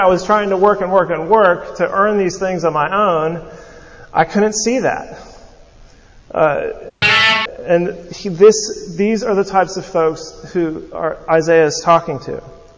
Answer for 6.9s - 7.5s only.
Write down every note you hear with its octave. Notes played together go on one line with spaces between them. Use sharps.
G#3
A3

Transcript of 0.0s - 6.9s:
I was trying to work and work and work to earn these things on my own, I couldn't see that. Uh,